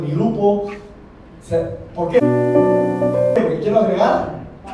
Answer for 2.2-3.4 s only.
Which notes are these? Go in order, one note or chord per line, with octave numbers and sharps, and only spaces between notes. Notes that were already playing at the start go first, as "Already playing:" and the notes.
Already playing: B2 D4 D5
F#3 C4 D4 D5
B2 D5
C5